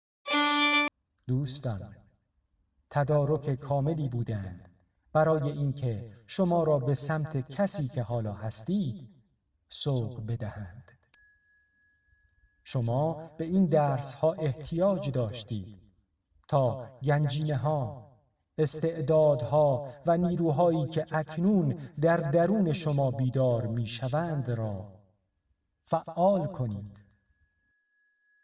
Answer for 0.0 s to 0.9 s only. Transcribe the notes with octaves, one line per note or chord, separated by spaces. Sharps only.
D4 D5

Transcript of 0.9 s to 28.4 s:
دوستان تدارک کاملی بودند برای اینکه شما را به سمت کسی که حالا هستید سوق بدهند. شما به این درس ها احتیاج داشتید. تا گنجینه ها استعدادها و نیروهایی که اکنون در درون شما بیدار می شوند را فعال کنید.